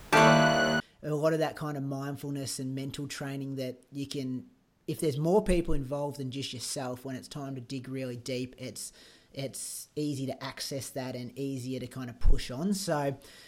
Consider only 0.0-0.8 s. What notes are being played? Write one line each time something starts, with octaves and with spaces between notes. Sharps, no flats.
D#2 G3 E4 G4 A4 C#5 F5 F#6